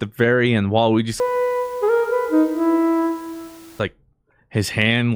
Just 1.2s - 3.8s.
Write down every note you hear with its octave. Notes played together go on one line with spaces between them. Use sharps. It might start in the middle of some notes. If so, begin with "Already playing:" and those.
Already playing: B4
G#4
A#4
B4
D#4
E4